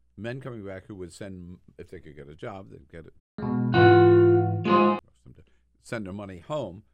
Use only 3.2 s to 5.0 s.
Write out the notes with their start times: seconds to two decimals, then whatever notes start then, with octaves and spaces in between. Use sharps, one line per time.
3.38 B2 G#3
3.74 G#2 E3 F4 F#5
4.65 G#3 F4 G#4 C5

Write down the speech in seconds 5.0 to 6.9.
most of them did, send their money home.